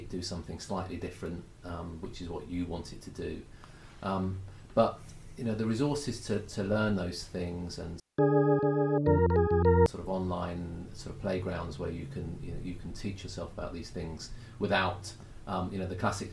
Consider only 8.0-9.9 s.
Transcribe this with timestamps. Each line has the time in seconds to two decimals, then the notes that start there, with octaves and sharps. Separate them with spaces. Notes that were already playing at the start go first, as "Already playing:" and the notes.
8.18 D3 G#4
8.63 D3
9.06 F2 A#4
9.30 A#4
9.36 G#4
9.51 F2
9.65 A#4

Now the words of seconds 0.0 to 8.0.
it do something slightly different, um, which is what you want it to do. Um, but you know the resources to, to learn those things and